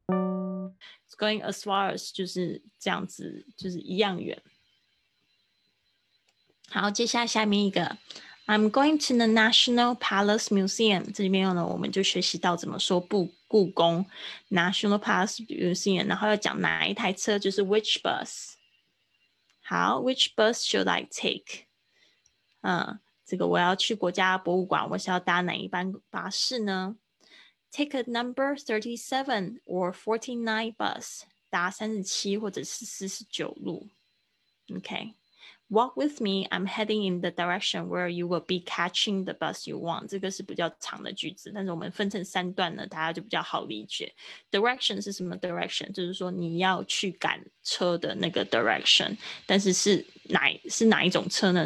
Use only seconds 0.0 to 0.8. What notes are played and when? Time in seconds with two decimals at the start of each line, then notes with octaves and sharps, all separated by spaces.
0.09 F#3 D5